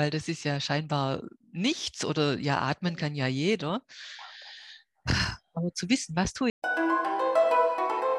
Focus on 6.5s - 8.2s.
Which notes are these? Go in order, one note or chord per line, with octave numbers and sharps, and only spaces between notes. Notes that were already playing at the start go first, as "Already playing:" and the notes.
F#5
E4
C6
G3
C5
E5
B4
F#4
A4
C5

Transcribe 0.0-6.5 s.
weil das ist ja scheinbar nichts oder ja, atmen kann ja jeder. Aber zu wissen, was tue